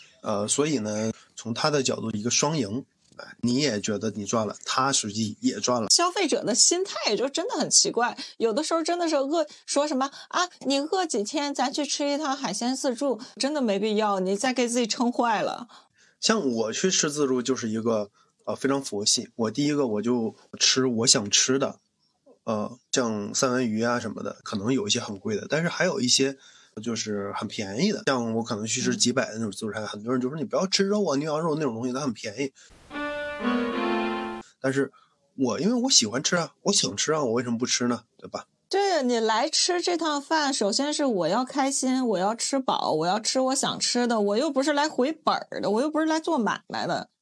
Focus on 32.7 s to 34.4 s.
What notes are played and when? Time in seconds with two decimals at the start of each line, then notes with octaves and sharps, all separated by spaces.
32.93 D4
33.42 G#3 A#3 B3 A#4 C#5
33.73 A3 C4 F4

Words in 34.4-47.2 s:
但是，我因为我喜欢吃啊，我想吃啊，我为什么不吃呢？对吧？对你来吃这趟饭，首先是我要开心，我要吃饱，我要吃我想吃的，我又不是来回本儿的，我又不是来做买卖的。